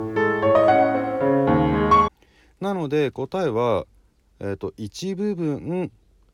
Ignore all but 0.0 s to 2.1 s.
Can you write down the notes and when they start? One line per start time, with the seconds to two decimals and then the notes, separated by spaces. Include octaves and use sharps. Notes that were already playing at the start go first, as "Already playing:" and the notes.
Already playing: A2
0.16 G#3 A4
0.42 A2 C#5
0.55 D#5
0.68 C#4 F#5
0.95 C4
1.20 C#3
1.47 D#2
1.73 G#3
1.91 C#6